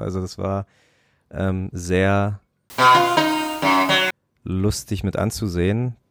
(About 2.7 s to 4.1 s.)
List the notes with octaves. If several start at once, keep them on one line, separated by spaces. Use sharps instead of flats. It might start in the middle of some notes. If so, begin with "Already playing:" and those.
B2
F4
D#4
F#2
F#3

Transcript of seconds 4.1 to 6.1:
lustig mit anzusehen.